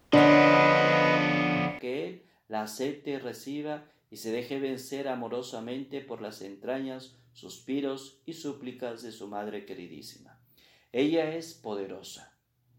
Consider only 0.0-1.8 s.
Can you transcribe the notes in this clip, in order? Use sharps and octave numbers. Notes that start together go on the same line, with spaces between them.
D3 F3 B3 C#4 D4 B4 D#5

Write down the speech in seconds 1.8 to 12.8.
que Él la acepte y reciba y se deje vencer amorosamente por las entrañas suspiros y súplicas de su Madre queridísima. Ella es poderosa,